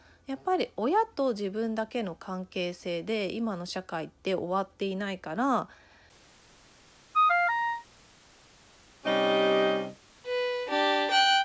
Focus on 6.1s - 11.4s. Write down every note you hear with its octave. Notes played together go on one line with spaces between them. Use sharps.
D#6
F5
A#5
C3 G3 C#4 D#4 G4 D#5
B4
D4 G4
G5 F#6